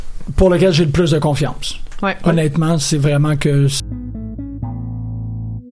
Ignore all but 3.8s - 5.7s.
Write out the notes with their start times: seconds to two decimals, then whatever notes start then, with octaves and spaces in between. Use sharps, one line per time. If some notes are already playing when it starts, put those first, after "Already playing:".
Already playing: A1 G#2
3.92 B3
4.15 A3
4.39 C#4
4.62 A1 A2 B3